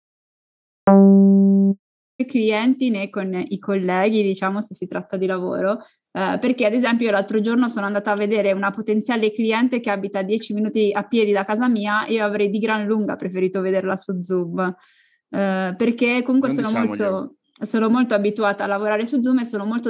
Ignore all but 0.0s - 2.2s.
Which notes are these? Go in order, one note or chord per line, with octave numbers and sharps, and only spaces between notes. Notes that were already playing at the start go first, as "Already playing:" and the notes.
G3